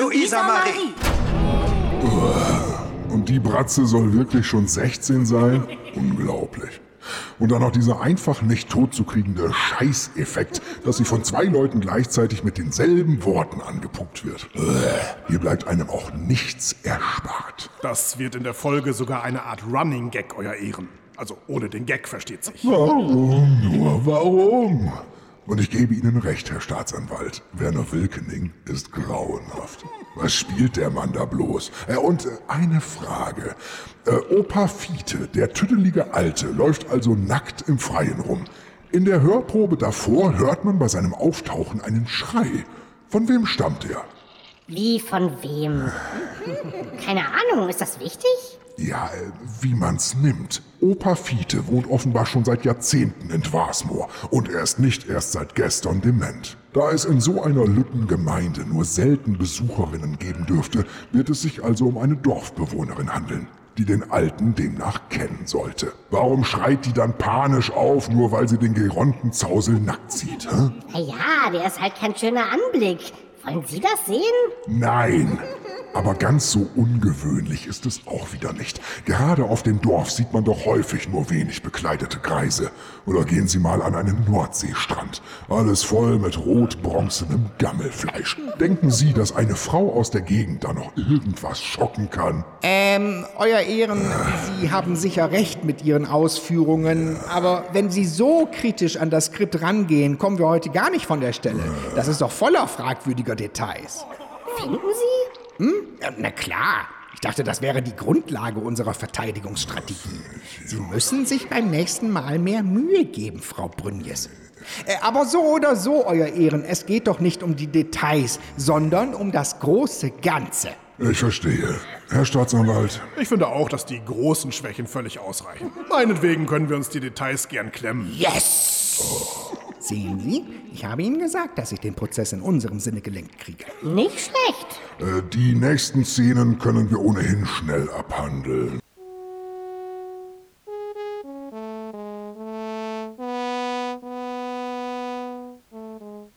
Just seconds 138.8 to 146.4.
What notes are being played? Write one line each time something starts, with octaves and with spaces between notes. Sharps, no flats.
F#4
G#4
G#4
C#4
A3
G#3
A3
B3
B3
A3
G#3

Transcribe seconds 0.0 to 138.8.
Luisa Marie. Und die Bratze soll wirklich schon 16 sein? Unglaublich. Und dann noch dieser einfach nicht totzukriegende Scheißeffekt, dass sie von zwei Leuten gleichzeitig mit denselben Worten angepuckt wird. Hier bleibt einem auch nichts erspart. Das wird in der Folge sogar eine Art Running Gag, euer Ehren. Also ohne den Gag versteht sich. Warum nur warum? Und ich gebe Ihnen recht, Herr Staatsanwalt. Werner Wilkening ist grauenhaft. Was spielt der Mann da bloß? Äh, und äh, eine Frage. Äh, Opa Fiete, der tüdelige Alte, läuft also nackt im Freien rum. In der Hörprobe davor hört man bei seinem Auftauchen einen Schrei. Von wem stammt er? Wie von wem? Keine Ahnung, ist das wichtig? Ja, äh, wie man's nimmt. Opa Fiete wohnt offenbar schon seit Jahrzehnten in Dwarsmoor und er ist nicht erst seit gestern dement. Da es in so einer Lückengemeinde nur selten Besucherinnen geben dürfte, wird es sich also um eine Dorfbewohnerin handeln, die den Alten demnach kennen sollte. Warum schreit die dann panisch auf, nur weil sie den geronten Zausel nackt sieht? Hä? Naja, der ist halt kein schöner Anblick. Wollen Sie das sehen? Nein. Aber ganz so ungewöhnlich ist es auch wieder nicht. Gerade auf dem Dorf sieht man doch häufig nur wenig bekleidete Greise. Oder gehen Sie mal an einen Nordseestrand. Alles voll mit rot-bronzenem Gammelfleisch. Denken Sie, dass eine Frau aus der Gegend da noch irgendwas schocken kann? Ähm, Euer Ehren, Sie haben sicher recht mit Ihren Ausführungen, aber wenn Sie so kritisch an das Skript rangehen, kommen wir heute gar nicht von der Stelle. Das ist doch voller fragwürdiger Details. Finden Sie? Ja, na klar. Ich dachte, das wäre die Grundlage unserer Verteidigungsstrategie. Sie müssen sich beim nächsten Mal mehr Mühe geben, Frau Brünjes. Äh, Aber so oder so, Euer Ehren, es geht doch nicht um die Details, sondern um das große Ganze. Ich verstehe. Herr Staatsanwalt, Ich finde auch, dass die großen Schwächen völlig ausreichen. Meinetwegen können wir uns die Details gern klemmen. Yes! Sehen Sie, ich habe Ihnen gesagt, dass ich den Prozess in unserem Sinne gelenkt kriege. Nicht schlecht. äh, die nächsten Szenen können wir ohnehin schnell abhandeln.